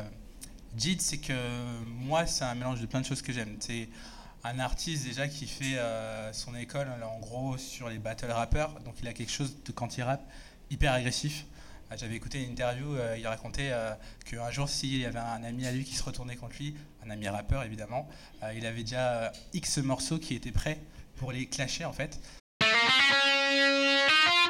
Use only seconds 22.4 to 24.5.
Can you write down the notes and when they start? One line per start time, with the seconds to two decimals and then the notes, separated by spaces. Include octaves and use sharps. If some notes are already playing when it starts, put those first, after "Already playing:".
22.62 A3
22.74 A#3
22.87 C4
22.99 C#4
23.12 C#4
24.09 D#4
24.26 F4